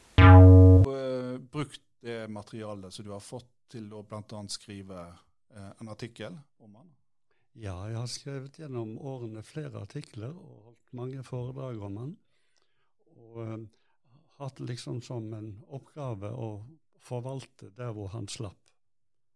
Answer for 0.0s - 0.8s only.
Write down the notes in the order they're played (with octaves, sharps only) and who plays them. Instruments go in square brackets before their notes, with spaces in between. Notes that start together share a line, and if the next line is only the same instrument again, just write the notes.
[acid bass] F#2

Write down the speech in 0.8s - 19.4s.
uh, brukt det materialet som du har fått til å bl.a. skrive uh, en artikkel om han? Ja, jeg har skrevet gjennom årene flere artikler og holdt mange foredrag om han. Og hatt liksom som en oppgave å forvalte der hvor han slapp.